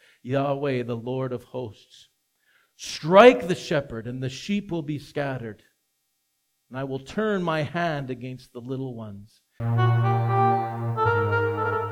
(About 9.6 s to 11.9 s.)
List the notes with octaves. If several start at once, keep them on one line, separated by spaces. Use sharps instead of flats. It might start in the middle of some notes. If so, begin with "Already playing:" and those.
Already playing: A#2
F#4
G4
G4
A4
G#2 A#4
A#4
A4
A#4
A4